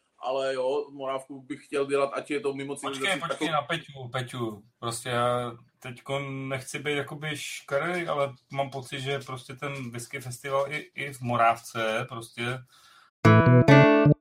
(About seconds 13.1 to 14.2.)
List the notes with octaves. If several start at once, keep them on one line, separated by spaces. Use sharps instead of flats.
A2 E3
B2
C#3 A3 D4
D3